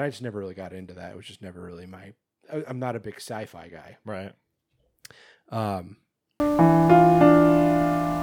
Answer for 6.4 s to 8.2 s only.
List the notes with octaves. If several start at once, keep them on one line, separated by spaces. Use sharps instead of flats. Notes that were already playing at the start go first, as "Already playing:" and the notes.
Already playing: D4
E3
F4
D4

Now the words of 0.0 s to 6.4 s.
I just never really got into that. It was just never really my. I- I'm not a big sci-fi guy. Right. Um.